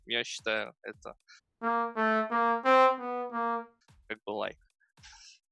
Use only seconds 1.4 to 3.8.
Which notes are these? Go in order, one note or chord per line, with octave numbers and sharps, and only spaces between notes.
A#3
A3
A#3
C4
B3
A#3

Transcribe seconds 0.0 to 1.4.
Я считаю, это